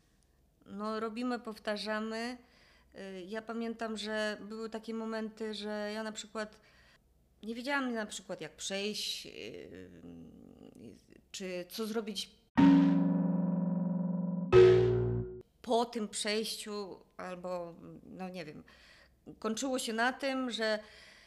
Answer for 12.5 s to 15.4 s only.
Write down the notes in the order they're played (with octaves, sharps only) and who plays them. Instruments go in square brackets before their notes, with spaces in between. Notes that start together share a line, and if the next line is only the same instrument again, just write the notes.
[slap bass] F3 G3 B3 [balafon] C#4
[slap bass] A#1 [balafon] F#4 A#4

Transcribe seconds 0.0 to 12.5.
No robimy, powtarzamy. Y, Ja pamiętam, że były takie momenty, że ja na przykład nie wiedziałam na przykład jak przejść, yy, czy co zrobić